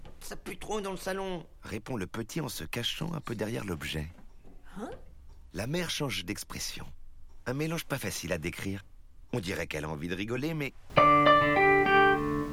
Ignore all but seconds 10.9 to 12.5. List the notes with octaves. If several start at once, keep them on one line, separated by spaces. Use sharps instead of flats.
D3 D5 D6
D5 D6
D3
G4 G5
A3 G4 G5